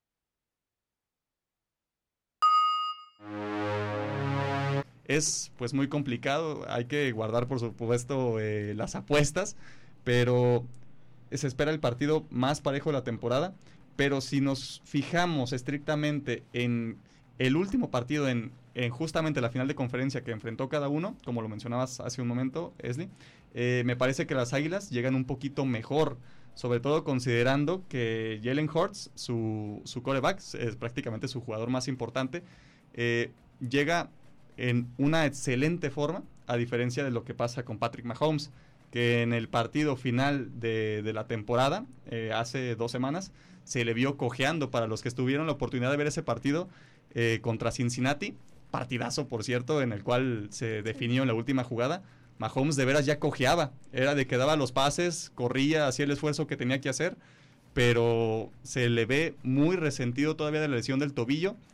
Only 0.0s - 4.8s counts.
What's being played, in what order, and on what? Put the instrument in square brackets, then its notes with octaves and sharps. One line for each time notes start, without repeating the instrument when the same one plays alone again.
[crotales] D#6
[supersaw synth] G#2
C#3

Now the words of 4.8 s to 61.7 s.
es pues muy complicado. Hay que guardar, por supuesto, eh, las apuestas, pero se espera el partido más parejo de la temporada. Pero si nos fijamos estrictamente en el último partido en, justamente la final de conferencia que enfrentó cada uno, como lo mencionabas hace un momento, Esli, eh, me parece que las Águilas llegan un poquito mejor, sobre todo considerando que Jalen Hurts, su, su coreback, es prácticamente su jugador más importante, eh, llega en una excelente forma, a diferencia de lo que pasa con Patrick Mahomes, que en el partido final de, la temporada, eh, hace dos semanas, se le vio cojeando. Para los que estuvieron la oportunidad de ver ese partido eh, contra Cincinnati. Partidazo, por cierto, en el cual se definió en la última jugada. Mahomes de veras ya cojeaba. Era de que daba los pases, corría, hacía el esfuerzo que tenía que hacer. Pero se le ve muy resentido todavía de la lesión del tobillo.